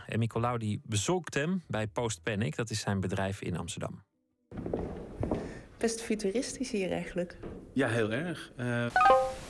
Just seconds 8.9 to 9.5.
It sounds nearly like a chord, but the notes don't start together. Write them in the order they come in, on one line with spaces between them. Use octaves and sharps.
F#5 D#6 G5 C5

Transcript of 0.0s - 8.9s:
En Nicolaou die bezoekt hem bij Post Panic. Dat is zijn bedrijf in Amsterdam. Best futuristisch hier eigenlijk. Ja, heel erg. Uh,